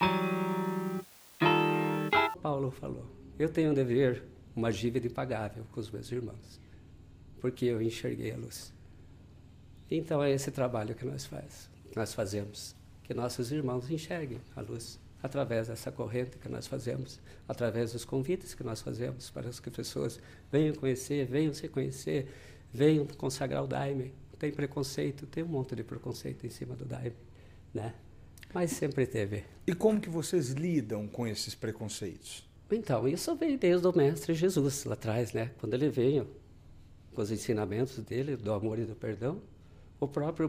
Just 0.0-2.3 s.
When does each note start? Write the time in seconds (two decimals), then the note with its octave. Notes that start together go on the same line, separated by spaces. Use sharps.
0.01 E3 F#3 G3 A#5 D#7
1.42 D#3 G3 F4 A4 A#5
2.13 E4 G4 G#4 A5 E6 F6